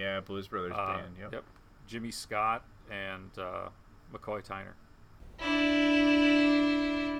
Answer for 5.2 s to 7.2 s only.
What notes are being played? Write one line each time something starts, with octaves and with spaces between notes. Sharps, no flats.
D4 E4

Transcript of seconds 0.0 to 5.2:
Yeah, Blues Brothers Uh, band. Yep. Jimmy Scott and uh, McCoy Tyner.